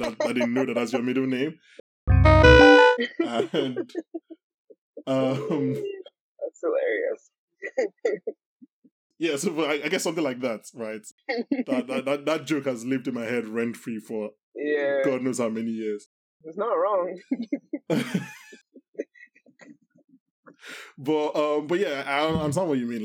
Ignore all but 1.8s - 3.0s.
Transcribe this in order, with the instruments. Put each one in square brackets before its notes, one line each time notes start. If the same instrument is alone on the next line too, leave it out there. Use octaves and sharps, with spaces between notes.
[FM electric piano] C2 F#2 C3
[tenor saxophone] D#4
[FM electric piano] C#2 B2 D#4 [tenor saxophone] B4
[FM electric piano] D4 G5 B5
A5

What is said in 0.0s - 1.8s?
that, that they know that that's your middle name.